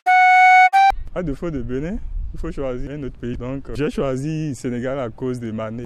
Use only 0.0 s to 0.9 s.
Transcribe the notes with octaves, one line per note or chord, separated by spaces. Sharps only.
F#5
G5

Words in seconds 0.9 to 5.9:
À défaut de Bénin, il faut choisir un autre pays. Donc, j'ai choisi Sénégal à cause de Mané.